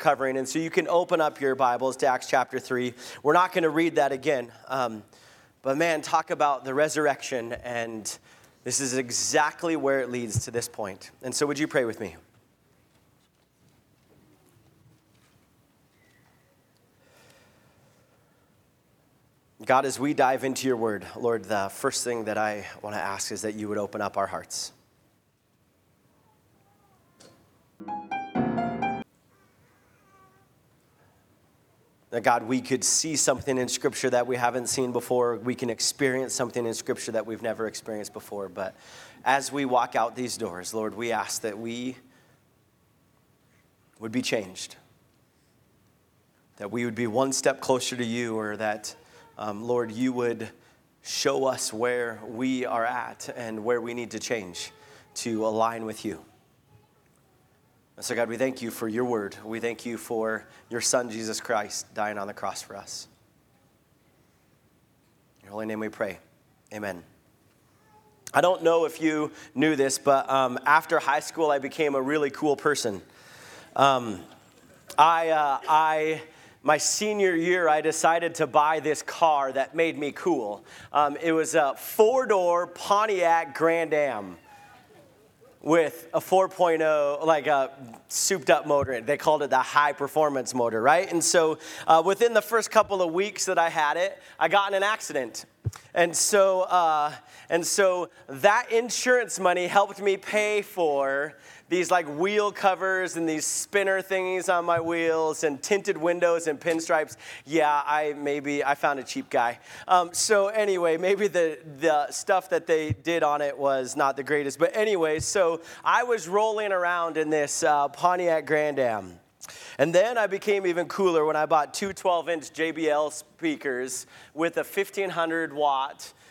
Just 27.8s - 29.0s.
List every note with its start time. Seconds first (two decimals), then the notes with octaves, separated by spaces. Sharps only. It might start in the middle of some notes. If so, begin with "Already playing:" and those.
Already playing: G#2 E3 G3
27.88 G#5
28.11 G5
28.35 E1 D2 C3 F3 A#3 F#5
28.58 F5
28.82 G5